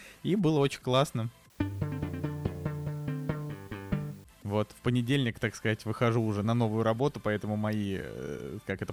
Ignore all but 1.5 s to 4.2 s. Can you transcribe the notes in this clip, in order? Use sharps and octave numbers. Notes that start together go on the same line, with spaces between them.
G2 D4
D3
C4
F2 D4
C4
D3 D4
F2
D3
D3
D3 C4
D3
G2
G2
D3 G3